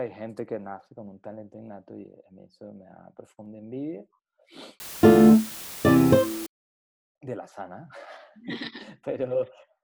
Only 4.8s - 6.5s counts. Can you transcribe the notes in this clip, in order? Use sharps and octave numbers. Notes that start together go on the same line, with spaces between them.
E2 D3 A3 D4 F4
E2 C3 E3 D5
C5